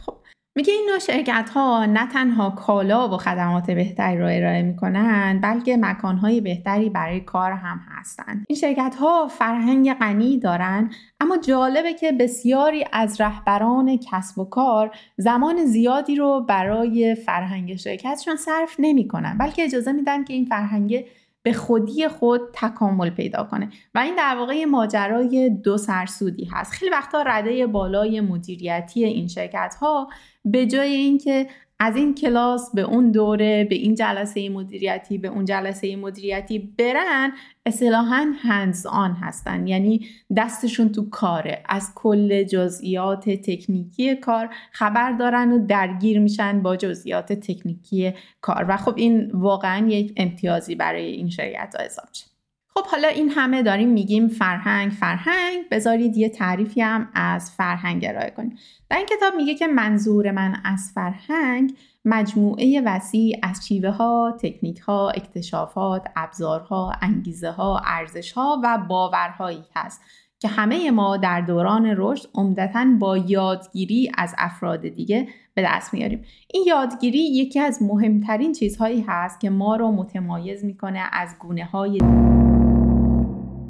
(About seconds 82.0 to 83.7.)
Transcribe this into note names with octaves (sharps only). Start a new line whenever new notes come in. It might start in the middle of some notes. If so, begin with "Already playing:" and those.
Already playing: C2 A#2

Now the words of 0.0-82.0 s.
خب میگه این نوع شرکت ها نه تنها کالا و خدمات بهتری را ارائه می‌کنن بلکه مکانهای بهتری برای کار هم هستند این شرکت ها فرهنگ غنی دارن اما جالبه که بسیاری از رهبران کسب و کار زمان زیادی رو برای فرهنگ شرکتشون صرف نمی‌کنن بلکه اجازه میدن که این فرهنگ به خودی خود تکامل پیدا کنه. و این در واقع ماجرای دو سرسودی هست. خیلی وقتا رده بالای مدیریتی این شرکت ها به جای اینکه از این کلاس به اون دوره به این جلسه مدیریتی به اون جلسه مدیریتی برن اصطلاحا هنز آن هستن. یعنی دستشون تو کاره. از کل جزئیات تکنیکی کار خبر دارن و درگیر میشن با جزئیات تکنیکی کار. و خب این واقعا یک امتیازی برای این شرکت ها حساب شد خب حالا این همه داریم میگیم فرهنگ فرهنگ. بذارید یه تعریفی هم از فرهنگ ارائه کنیم. در این کتاب میگه که منظور من از فرهنگ مجموعه وسیع از شیوه ها، تکنیک ها، اکتشافات، ابزارها، انگیزه ها، ارزش ها و باورهایی هست. که همه ما در دوران رشد عمدتا با یادگیری از افراد دیگه به دست میاریم. این یادگیری یکی از مهمترین چیزهایی هست که ما رو متمایز می‌کنه از گونه های